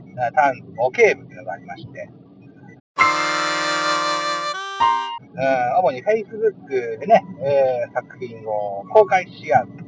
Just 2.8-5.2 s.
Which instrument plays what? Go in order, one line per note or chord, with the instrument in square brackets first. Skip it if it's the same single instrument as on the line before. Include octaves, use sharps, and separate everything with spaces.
[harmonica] D#3 F3 D5 [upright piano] C6 E6 C7
[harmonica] G4
[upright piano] A#5 C6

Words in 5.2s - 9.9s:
主に Facebook でね、えー作品を公開し合う